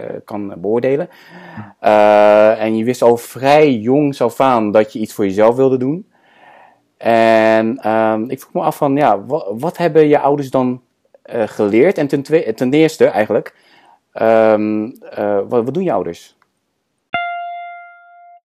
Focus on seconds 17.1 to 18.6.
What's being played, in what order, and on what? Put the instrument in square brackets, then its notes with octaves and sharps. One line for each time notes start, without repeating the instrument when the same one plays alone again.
[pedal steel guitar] F5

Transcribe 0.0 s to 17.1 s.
kan beoordelen. Uh, en je wist al vrij jong af aan dat je iets voor jezelf wilde doen. En um, ik vroeg me af van, ja, wat, wat hebben je ouders dan uh, geleerd? En ten, ten eerste eigenlijk, um, wat, wat doen je ouders?